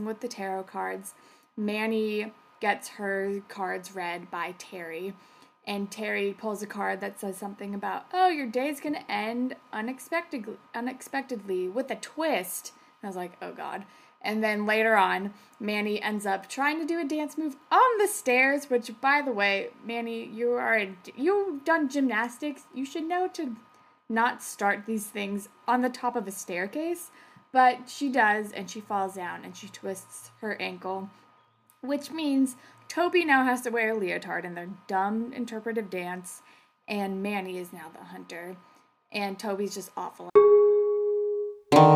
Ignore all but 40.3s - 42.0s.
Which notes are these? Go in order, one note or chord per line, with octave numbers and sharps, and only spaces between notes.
G#4
D3 D#3